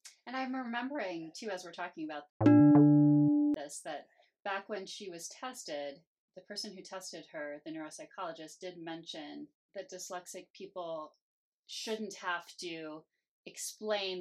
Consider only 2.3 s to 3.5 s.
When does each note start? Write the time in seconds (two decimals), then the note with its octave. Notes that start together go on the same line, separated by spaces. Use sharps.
2.41 A2
2.46 A#2 D4
2.60 D3
2.75 D3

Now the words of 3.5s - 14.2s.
this, that back when she was tested, the person who tested her, the neuropsychologist, did mention that dyslexic people shouldn't have to explain